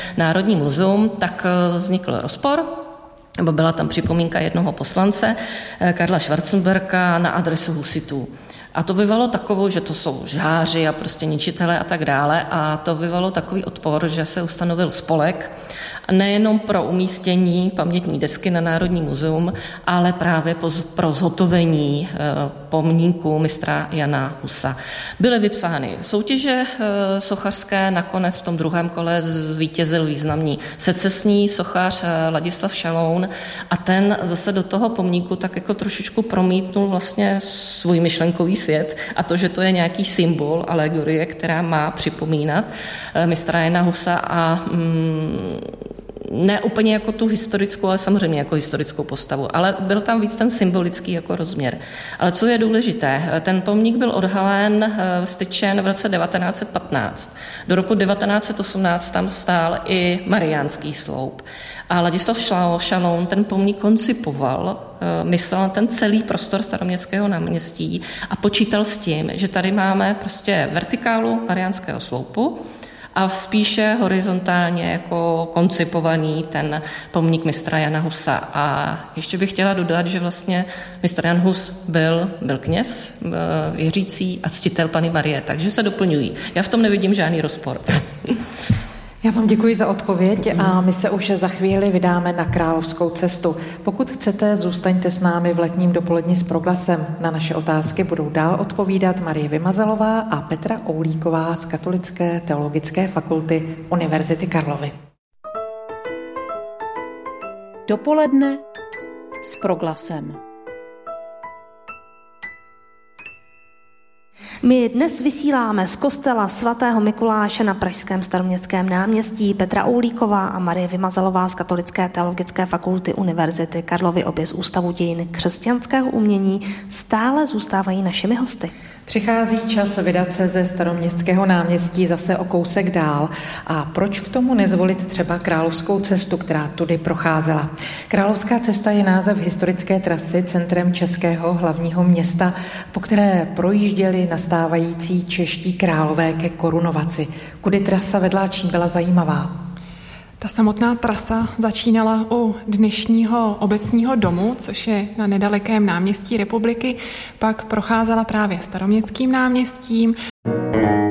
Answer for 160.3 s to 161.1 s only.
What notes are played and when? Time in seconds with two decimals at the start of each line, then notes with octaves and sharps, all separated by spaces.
160.45 B2 F#3 A#3 D#4
160.73 A2
160.83 G#2